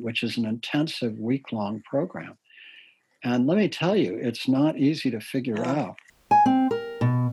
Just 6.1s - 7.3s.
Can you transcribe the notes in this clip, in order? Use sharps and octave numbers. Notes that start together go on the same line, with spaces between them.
G#5
C4
A#4
B2